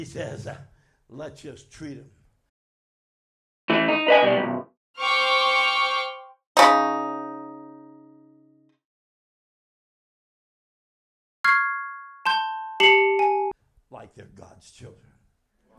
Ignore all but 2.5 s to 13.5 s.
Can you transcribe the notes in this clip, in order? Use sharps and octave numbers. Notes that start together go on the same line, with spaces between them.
E3 A3
D#4
B4 D#5 G#5
B2 G3
B1 F#2
C5 G5 C#6 D6 F6
C#3 D#4
C#6 F6 G#6 C7
A5 C6 G6
G4 A5 C7 C#7 F#7
G#5